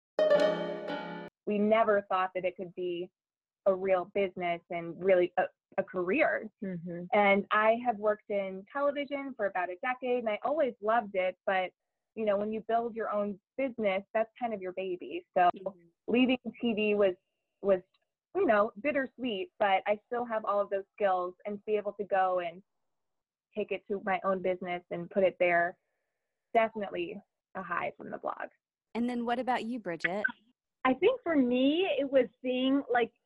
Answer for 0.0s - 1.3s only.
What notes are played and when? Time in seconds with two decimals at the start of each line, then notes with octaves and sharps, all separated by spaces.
0.19 D#5
0.30 D5
0.34 F3 G#3 B3 D4
0.42 D#5
0.88 F3 G#3 B3 D4